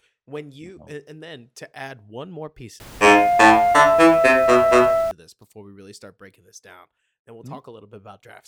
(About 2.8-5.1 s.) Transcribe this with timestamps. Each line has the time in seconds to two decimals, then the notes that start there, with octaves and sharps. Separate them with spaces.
3.01 G#2 F5
3.39 A2
3.75 D3 E5
3.99 E3
4.24 C3
4.48 B2
4.72 B2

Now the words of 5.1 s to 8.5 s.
of this before we really start breaking this down, then we'll Mhm. talk a little bit about draft